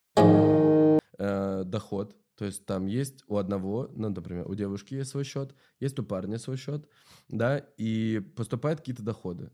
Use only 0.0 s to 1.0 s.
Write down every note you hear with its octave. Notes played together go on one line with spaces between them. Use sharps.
G#2 D#3 F3 G#3